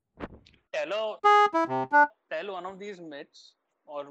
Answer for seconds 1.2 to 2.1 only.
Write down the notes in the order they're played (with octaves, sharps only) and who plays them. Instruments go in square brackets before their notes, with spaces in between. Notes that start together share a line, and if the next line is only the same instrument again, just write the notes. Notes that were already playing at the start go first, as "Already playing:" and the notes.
[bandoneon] G#4
E4
C3
D4